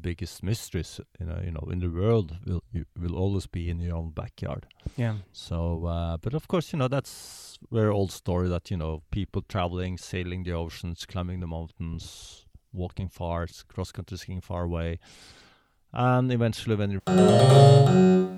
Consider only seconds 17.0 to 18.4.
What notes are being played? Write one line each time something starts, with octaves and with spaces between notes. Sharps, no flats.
F#2
G#2
A#2
C3
A#2 C#3
F#2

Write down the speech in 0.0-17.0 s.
biggest mysteries, you know, you know, in the world will you, will always be in your own backyard. Yeah. So, uh, but of course, you know, that's very old story that, you know, people traveling, sailing the oceans, climbing the mountains, walking far, cross country skiing far away. And eventually, when you